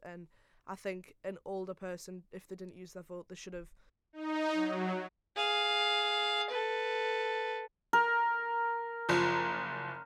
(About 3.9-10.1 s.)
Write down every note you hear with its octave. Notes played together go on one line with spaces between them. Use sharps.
D#4
F#3
G#4 F5
A4 B4
A#4
F#1 F3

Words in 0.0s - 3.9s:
And I think an older person, if they didn't use their vote, they should have